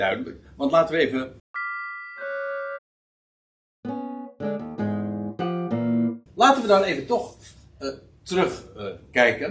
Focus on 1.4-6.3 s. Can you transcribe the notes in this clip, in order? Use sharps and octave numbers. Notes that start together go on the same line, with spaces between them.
D6 F6 B6
C#5 F#6 G6
B3 C#4
D3 G#3 D4
D#2
E2 G#2 G#3
F3 G4 F#5
A#2 E3 A#3